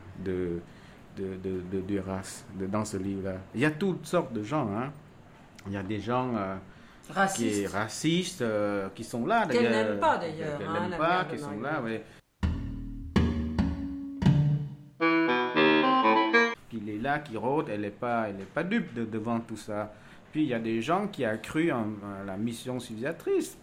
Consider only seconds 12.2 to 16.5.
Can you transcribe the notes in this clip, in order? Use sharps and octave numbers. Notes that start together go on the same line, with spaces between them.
D#1
D#2
C#4
D3 D#3
E3
B2
D#2
C4
A2
E4
A#3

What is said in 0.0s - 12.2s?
de, de, de, de Duras de- dans ce livre-là. Il y a toutes sortes de gens. Hein. Il y a des gens euh, Racistes. qui, racistes euh, qui sont là. Qu'elle n'aime pas, d'ailleurs, Qu'elle hein, n'aime la pas, qui sont là, ouais,